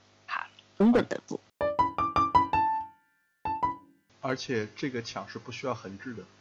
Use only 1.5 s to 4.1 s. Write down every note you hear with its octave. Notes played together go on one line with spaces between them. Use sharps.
D5
B5
D6
D6
B5
A5
A5
B5